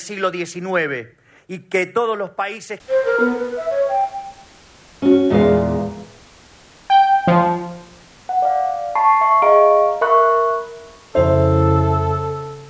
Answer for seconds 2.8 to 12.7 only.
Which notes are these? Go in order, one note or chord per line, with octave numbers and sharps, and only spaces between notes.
C5
A#4
B3
B4
E5
C#5
G5
C#4 F#4
E2 A#2 G#3 A#3 B3 F5
G5
F3
F#5
D5 F5
A5 B5 C#6 C7
E5 C#6
G#4 D#5 F5 A#5 C#6 D7
A#4 E5 B5 C#6 F#6
F2 C#3 E4 A4 C5 E5